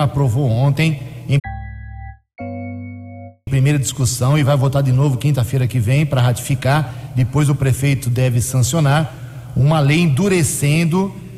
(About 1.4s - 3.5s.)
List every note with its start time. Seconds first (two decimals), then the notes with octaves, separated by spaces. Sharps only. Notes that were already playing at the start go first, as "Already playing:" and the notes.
1.44 C2 G#2 G5 G#6 B6
2.38 G2 B3 C#5 F5 C#7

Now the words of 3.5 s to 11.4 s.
primeira discussão e vai votar de novo quinta-feira que vem para ratificar. Depois o prefeito deve sancionar uma lei endurecendo